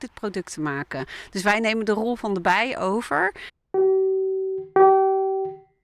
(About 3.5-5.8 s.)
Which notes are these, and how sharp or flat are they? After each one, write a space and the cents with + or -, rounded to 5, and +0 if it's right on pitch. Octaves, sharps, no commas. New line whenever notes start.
G4 -45
G4 -30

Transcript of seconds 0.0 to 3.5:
dit product te maken. Dus wij nemen de rol van de bij over